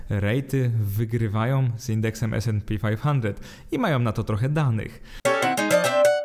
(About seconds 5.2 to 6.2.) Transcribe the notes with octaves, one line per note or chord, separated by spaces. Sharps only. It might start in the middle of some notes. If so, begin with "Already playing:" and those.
C#4 G4 A4 C#5
D#3 C4 E4 F#5
G#3 D#4
F3 D5 D#5
C4 D4 E5 G5
F#5